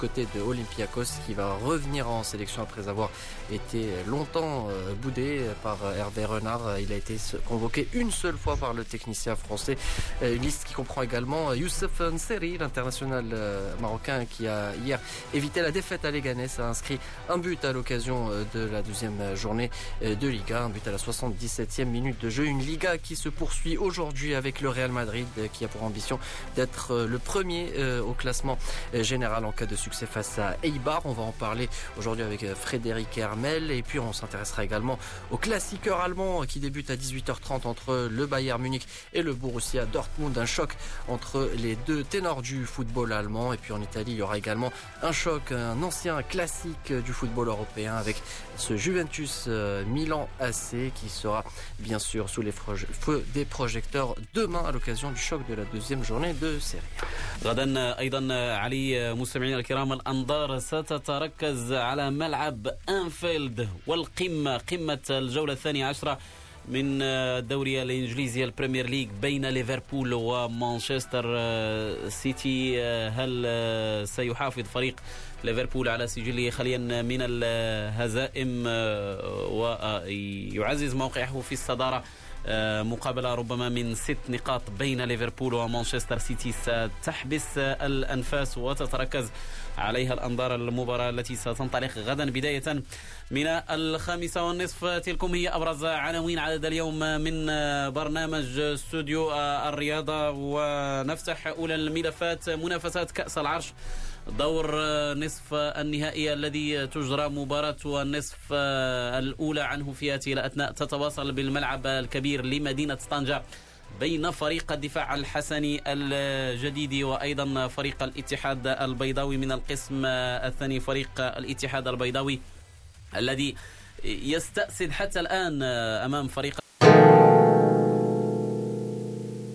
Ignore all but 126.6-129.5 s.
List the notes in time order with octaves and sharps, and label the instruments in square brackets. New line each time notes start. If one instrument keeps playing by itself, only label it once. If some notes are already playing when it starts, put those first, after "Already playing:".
[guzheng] B2 D#3 F3 G#3 A3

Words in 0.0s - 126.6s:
côté de Olympiakos, qui va revenir en sélection après avoir été longtemps boudé par Hervé Renard. Il a été convoqué une seule fois par le technicien français. Une liste qui comprend également Youssef Nseri, l'international marocain qui a hier évité la défaite à Leganés, a inscrit un but à l'occasion de la deuxième journée de Liga, un but à la 77e minute de jeu. Une Liga qui se poursuit aujourd'hui avec le Real Madrid qui a pour ambition d'être le premier au classement général en cas de succès face à Eibar. On va en parler aujourd'hui avec Frédéric Hermel et puis on s'intéressera également au classiqueur allemand qui débute à 18h30 entre le Bayern Munich et le Borussia Dortmund. Un choc entre les deux ténors du football allemand et puis en Italie il y aura également un choc, un ancien classique du football européen avec ce Juventus Milan AC qui sera bien sûr sous les feux des projecteurs demain à l'occasion du choc de la deuxième journée de série. غدا أيضا علي مستمعينا الكرام الأنظار ستتركز على ملعب أنفيلد والقمة قمة الجولة الثانية عشرة من الدوري الإنجليزي ال Premier League بين ليفربول ومانشستر سيتي هل سيحافظ فريق ليفربول على سجله خاليا من الهزائم ويعزز موقعه في الصدارة مقابلة ربما من ست نقاط بين ليفربول ومانشستر سيتي. ستحبس الأنفاس وتتركز عليها الأنظار المباراة التي ستنطلق غدا. بداية من الخامسة والنصف تلكم هي أبرز عناوين عدد اليوم من برنامج استوديو الرياضة. ونفتح أولى الملفات منافسات كأس العرش دور نصف النهائي الذي تجرى مباراة النصف الأولى عنه في هذه الأثناء. تتواصل بالملعب الكبير لمدينة طنجة بين فريق الدفاع الحسني الجديد وأيضا فريق الاتحاد البيضاوي من القسم الثاني فريق الاتحاد البيضاوي الذي يستأسد حتى الآن أمام فريق